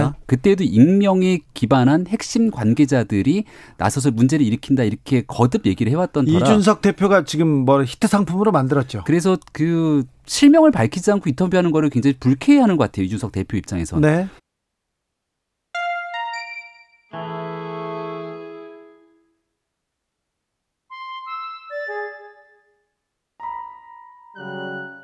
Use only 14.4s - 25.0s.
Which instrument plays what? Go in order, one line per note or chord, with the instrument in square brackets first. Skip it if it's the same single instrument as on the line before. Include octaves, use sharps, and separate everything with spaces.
[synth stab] F5
A#5
D7
[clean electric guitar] E3 [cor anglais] A3 [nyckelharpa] E4 G#4
[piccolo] C6
E6
[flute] D5 [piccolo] A6
[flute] G#4
[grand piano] A#5 B5
[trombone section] C#3 F#3 G3 [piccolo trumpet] F#6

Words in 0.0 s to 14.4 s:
네. 그때도 익명에 기반한 핵심 관계자들이 나서서 문제를 일으킨다 이렇게 거듭 얘기를 해왔던 터라. 이준석 대표가 지금 뭐 히트 상품으로 만들었죠. 그래서 그 실명을 밝히지 않고 인터뷰하는 거를 굉장히 불쾌해하는 것 같아요 이준석 대표 입장에서. 네.